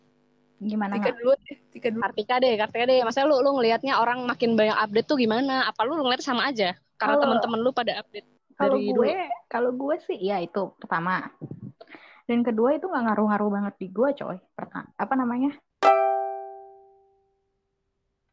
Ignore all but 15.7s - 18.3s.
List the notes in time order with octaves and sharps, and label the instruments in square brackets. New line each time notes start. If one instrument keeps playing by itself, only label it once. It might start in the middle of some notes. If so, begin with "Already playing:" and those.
[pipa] G4 E5 G5